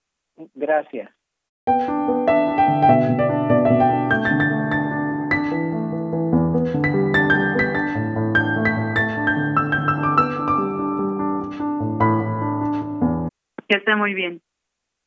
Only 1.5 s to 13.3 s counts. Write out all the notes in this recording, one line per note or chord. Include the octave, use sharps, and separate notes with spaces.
B3 G5
D4
B3
D4 E5
D4
G5
D3
G5
B2 E5
B2
D5
D4
B2 D5
E5
B2
G5
D4
A3 G6
A6
D3
A6
A3
D4 A6
D4
D4
D4 B6
E3
A3
E3
E3
E2
B3
D3
B6
G3
D4 A6
G6
G3
B3 B6
D4 A6
A2
A2
D4 G6
A3
B6
A2
A3 A6
D4
G6
D3
D3 E6
G6
D3
E6
D4
D6
B3 E6
D4
D6
G3
D4
G3
D4
D4
D4
A2
A2 B5
A2
D4
D4
D4
E2